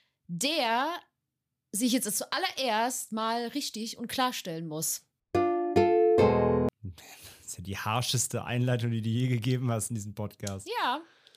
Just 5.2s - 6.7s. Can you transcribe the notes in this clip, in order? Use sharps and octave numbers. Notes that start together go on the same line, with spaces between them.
D4 F4
F4 A4
E2 B2 G#3 A4 C5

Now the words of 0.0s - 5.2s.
der sich jetzt zuallererst mal richtig und klarstellen muss.